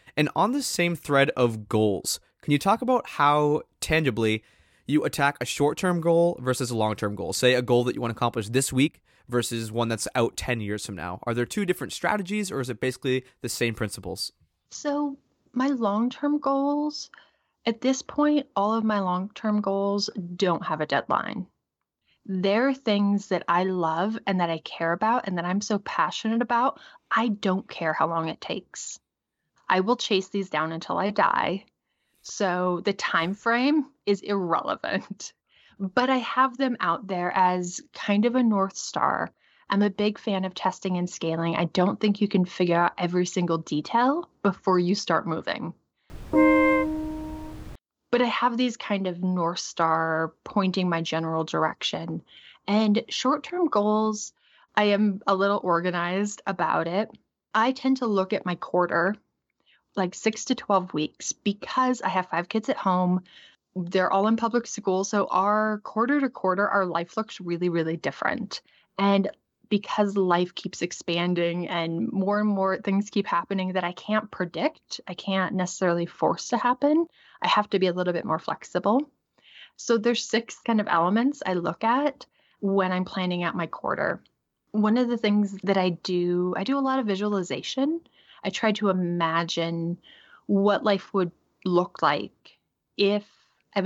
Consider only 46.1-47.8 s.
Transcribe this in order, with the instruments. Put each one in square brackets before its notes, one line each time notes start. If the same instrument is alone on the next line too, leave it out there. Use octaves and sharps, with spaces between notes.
[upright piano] D#4 [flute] C5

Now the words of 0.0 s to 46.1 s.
And on the same thread of goals, can you talk about how tangibly you attack a short term goal versus a long term goal? Say a goal that you want to accomplish this week versus one that's out 10 years from now. Are there two different strategies or is it basically the same principles? So, my long term goals at this point, all of my long term goals don't have a deadline. They're things that I love and that I care about and that I'm so passionate about. I don't care how long it takes. I will chase these down until I die. So the time frame is irrelevant. But I have them out there as kind of a North Star. I'm a big fan of testing and scaling. I don't think you can figure out every single detail before you start moving.